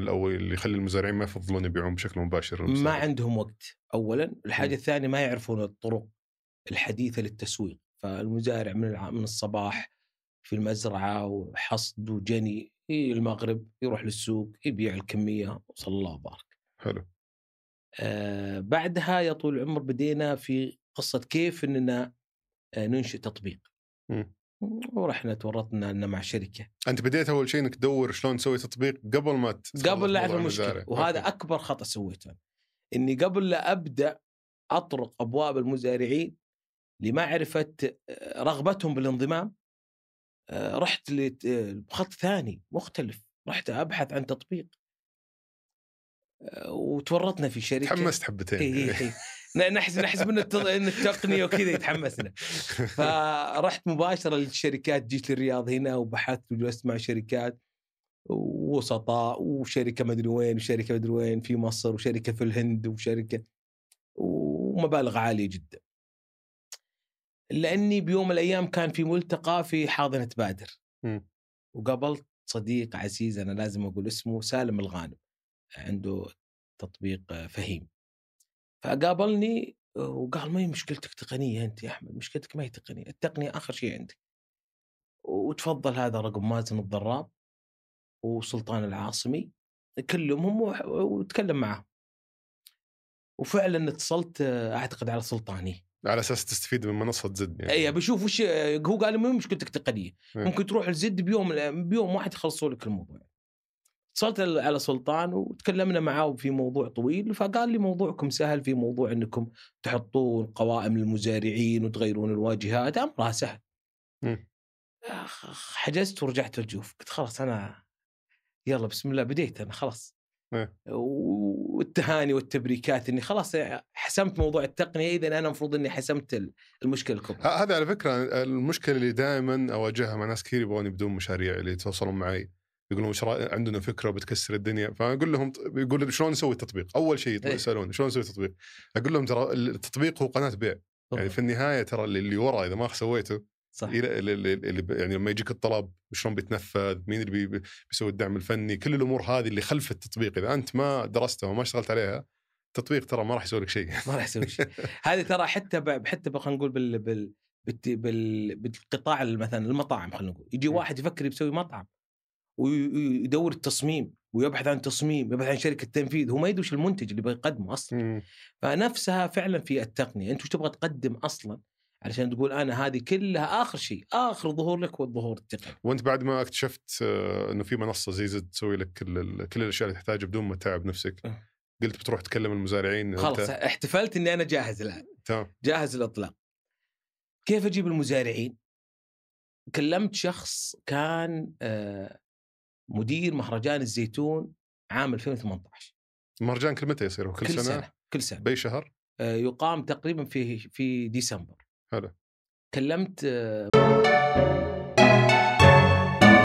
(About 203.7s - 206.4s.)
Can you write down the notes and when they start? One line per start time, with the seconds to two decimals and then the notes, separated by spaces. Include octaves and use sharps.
203.74 C#3 F#3 A3 A4
204.04 D5 F#5
204.35 E2 C#3 F#3
204.98 B2 G#3 B3 E5 G#5
205.29 F#5 A5
205.59 F#2 C#3 F#3 A5 C#6
206.21 A2 G#3 B3 D5 F#5